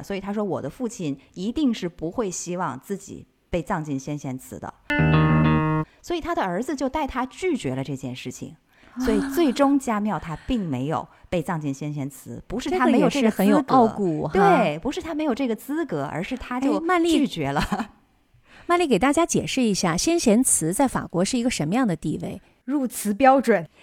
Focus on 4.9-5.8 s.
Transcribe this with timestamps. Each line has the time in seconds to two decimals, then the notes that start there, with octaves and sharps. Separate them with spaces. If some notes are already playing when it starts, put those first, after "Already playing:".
Already playing: D4
4.99 D#2
5.14 D#3
5.29 D#2
5.45 D#3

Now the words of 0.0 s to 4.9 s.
所以他说，我的父亲一定是不会希望自己被葬进先贤祠的。